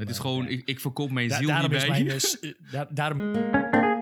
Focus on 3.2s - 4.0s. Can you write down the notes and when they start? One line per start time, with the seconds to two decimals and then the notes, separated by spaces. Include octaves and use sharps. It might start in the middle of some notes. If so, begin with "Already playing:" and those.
Already playing: G#3
3.34 A#3
3.54 C#4
3.73 A#3 C4 D4
3.83 G#4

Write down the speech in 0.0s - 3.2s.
het is eh, gewoon... Ik, ik verkoop mijn Da- ziel daarom, niet is bij mijn, eh, eh, da- daarom